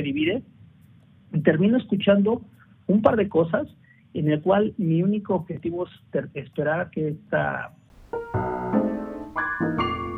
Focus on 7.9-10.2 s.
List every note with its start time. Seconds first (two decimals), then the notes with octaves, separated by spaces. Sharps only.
8.13 A#4
8.34 B1
8.72 G#3 A3 C4 D4 D#4
9.36 B5 C6 D6 F#6 G#6 A6
9.60 E3 A#3 D#4 A#4
9.77 F1 A#2 C#6 D6 C7 F7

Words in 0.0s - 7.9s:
divide termino escuchando un par de cosas en el cual mi único objetivo es esperar a que esta